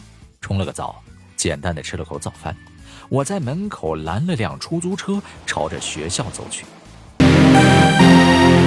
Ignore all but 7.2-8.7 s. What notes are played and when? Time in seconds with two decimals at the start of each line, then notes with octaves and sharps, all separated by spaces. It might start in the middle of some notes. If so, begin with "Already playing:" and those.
Already playing: F2 C3 D#3 G3
7.55 G5
7.99 F2 C3 F3 A#5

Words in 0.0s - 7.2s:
冲了个澡，简单的吃了口早饭，我在门口拦了辆出租车，朝着学校走去。